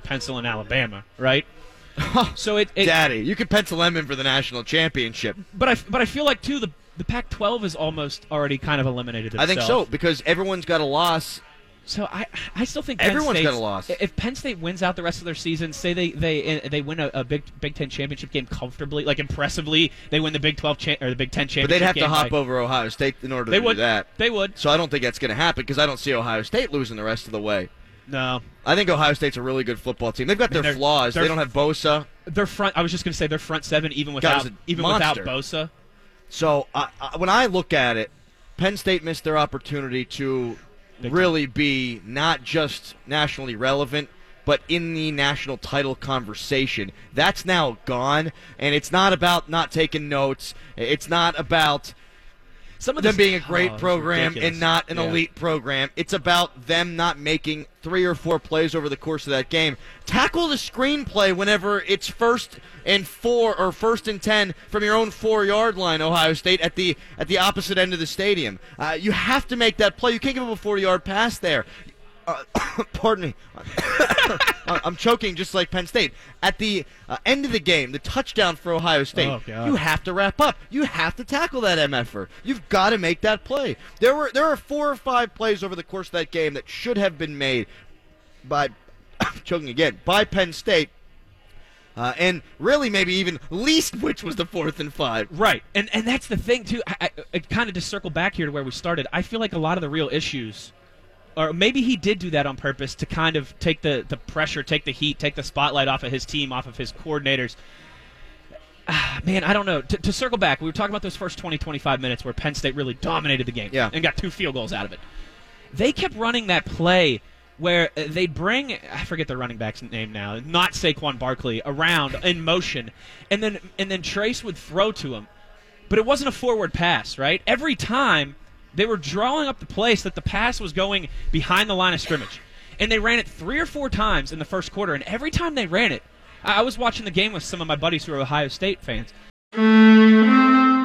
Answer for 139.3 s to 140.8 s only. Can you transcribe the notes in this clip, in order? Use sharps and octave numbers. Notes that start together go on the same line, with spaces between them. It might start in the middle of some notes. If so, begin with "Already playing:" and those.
A3
C4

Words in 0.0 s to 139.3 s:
pencil in Alabama, right? so it, it Daddy, you could pencil them in for the national championship. but I but I feel like too the the Pac-12 is almost already kind of eliminated I think so because everyone's got a loss. So I I still think Everyone's Penn got State's- a loss. If Penn State wins out the rest of their season, say they they eh, they win a, a Big Big Ten championship game comfortably, like impressively, they win the Big Twelve cha- or the Big Ten championship. But they'd have to hop by- over Ohio State in order They to would. do that. They would. So I don't think that's going to happen because I don't see Ohio State losing the rest of the way. No, I think Ohio State's a really good football team. They've got their they're- flaws. they're- They don't have Bosa. their front. I was just going to say their front seven, even without even monster. without Bosa. So I, I, when I look at it, Penn State missed their opportunity to really be not just nationally relevant, but in the national title conversation. That's now gone, and it's not about not taking notes. It's not about Some of them being a great Oh, program and not an Yeah. elite program. It's about them not making three or four plays over the course of that game. Tackle the screenplay whenever it's first and four or first and ten from your own four yard line, Ohio State, at the at the opposite end of the stadium. Uh, you have to make that play. You can't give up a forty yard pass there. Uh, pardon me. I'm choking just like Penn State. At the uh, end of the game, the touchdown for Ohio State, Oh, you have to wrap up. You have to tackle that MFer. You've got to make that play. There were there are four or five plays over the course of that game that should have been made by choking again by Penn State. Uh, and really, maybe even least which was the fourth and five. Right, and and that's the thing too. I, I, I kind of to circle back here to where we started. I feel like a lot of the real issues, or maybe he did do that on purpose to kind of take the the pressure, take the heat, take the spotlight off of his team, off of his coordinators. Ah, man, I don't know. To, to circle back, we were talking about those first 20, 25 minutes where Penn State really dominated the game Yeah. and got two field goals out of it. They kept running that play where uh, they'd bring I forget the running back's name now, not Saquon Barkley, around in motion, and then and then Trace would throw to him, but it wasn't a forward pass, right? Every time they were drawing up the place that the pass was going behind the line of scrimmage, and they ran it three or four times in the first quarter, and every time they ran it, I was watching the game with some of my buddies who are Ohio State fans.